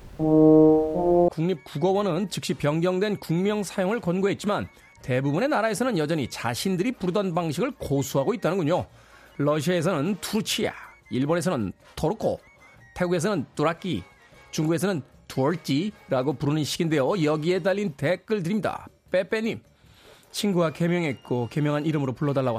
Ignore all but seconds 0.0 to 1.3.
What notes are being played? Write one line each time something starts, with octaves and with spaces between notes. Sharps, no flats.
D#3
F3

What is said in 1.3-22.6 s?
국립국어원은 즉시 변경된 국명 사용을 권고했지만 대부분의 나라에서는 여전히 자신들이 부르던 방식을 고수하고 있다는군요. 러시아에서는 투르치아, 일본에서는 토르코, 태국에서는 뚜라끼, 중국에서는 투얼찌라고 부르는 식인데요. 여기에 달린 댓글 드립니다. 빼빼님, 친구가 개명했고 개명한 이름으로 불러달라고